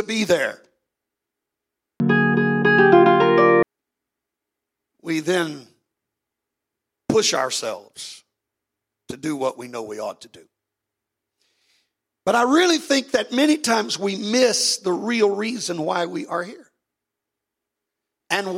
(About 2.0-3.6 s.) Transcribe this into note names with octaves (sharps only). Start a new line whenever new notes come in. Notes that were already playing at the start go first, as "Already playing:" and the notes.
Already playing: D3 F#3 A#3
G#4
G#4
G#4
G4
F4
F4
A#4
D5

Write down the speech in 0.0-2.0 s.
be there,